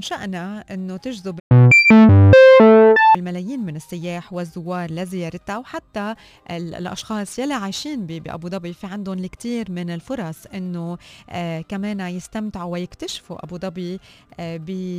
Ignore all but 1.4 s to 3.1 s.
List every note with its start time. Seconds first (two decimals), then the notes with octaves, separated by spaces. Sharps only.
1.51 B2
1.71 D7
1.90 A3
2.09 G2
2.33 C5
2.60 A3
2.96 A5